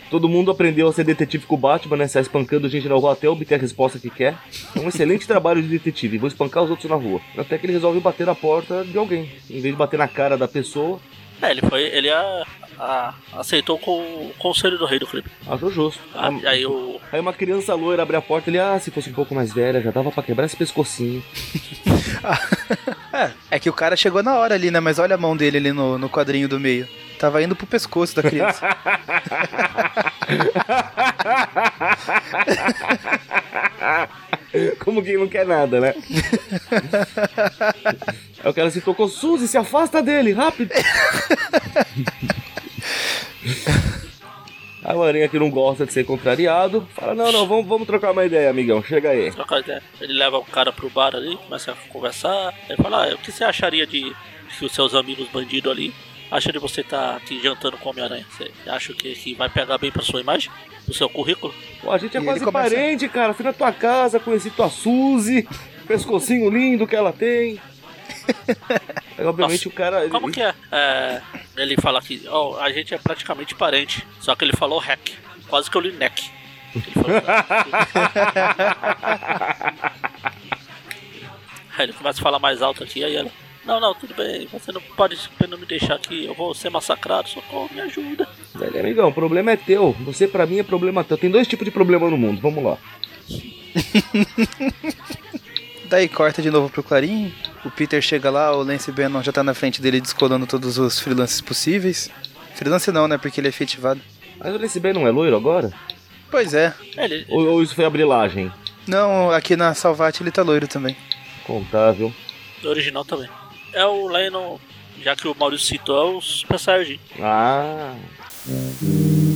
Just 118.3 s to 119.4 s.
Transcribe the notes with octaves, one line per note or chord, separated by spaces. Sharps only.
C2
G2 D#3